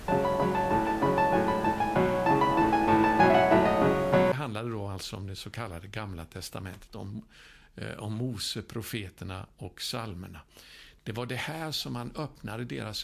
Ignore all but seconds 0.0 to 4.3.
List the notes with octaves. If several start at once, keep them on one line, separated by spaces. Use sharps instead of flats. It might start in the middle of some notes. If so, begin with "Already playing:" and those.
C#3 F#3 A5
B5
C#3 F#3 B5
A5
A2 E3 A5
A5
C#3 F#3 B5
A5
A2 F#3 G#5
B5
A2 E3 A5
G#5
B2 F#3
C#3 E3 A5
B5
A2 E3 A5
G#5
A2 E3 A5
A5
B2 F#3 G#5
E5
F#5
A2 F#3 E5
D#5
C#3 F#3
B2 F#3